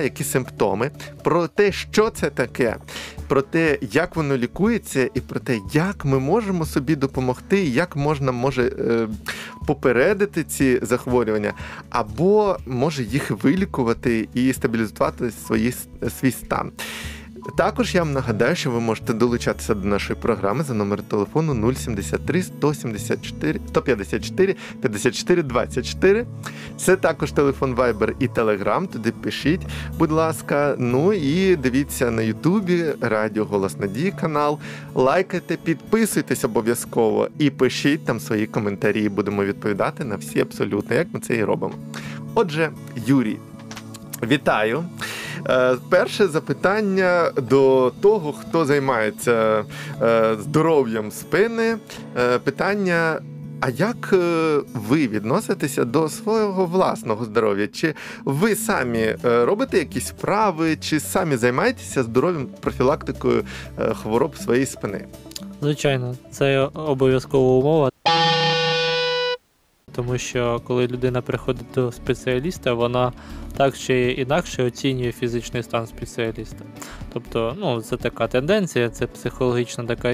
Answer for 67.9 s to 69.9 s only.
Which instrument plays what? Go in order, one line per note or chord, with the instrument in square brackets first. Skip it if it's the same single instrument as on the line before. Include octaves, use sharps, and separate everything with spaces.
[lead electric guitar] B4 G#5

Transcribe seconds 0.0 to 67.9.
які симптоми, про те, що це таке, про те, як воно лікується, і про те, як ми можемо собі допомогти, як можна може е, попередити ці захворювання, або може їх вилікувати і стабілізувати свої, свій стан. Також я вам нагадаю, що ви можете долучатися до нашої програми за номером телефону 073 174 154 54 24. Це також телефон Viber і Telegram. Туди пишіть, будь ласка. Ну і дивіться на Ютубі Радіо Голос Надії канал. Лайкайте, підписуйтесь обов'язково і пишіть там свої коментарі. Будемо відповідати на всі абсолютно, як ми це і робимо. Отже, Юрій, вітаю. Е, Перше запитання до того, хто займається е, здоров'ям спини. Е, Питання. А як ви відноситеся до свого власного здоров'я? Чи ви самі робите якісь вправи, чи самі займаєтеся здоров'ям профілактикою хвороб своєї спини? Звичайно, це обов'язкова умова,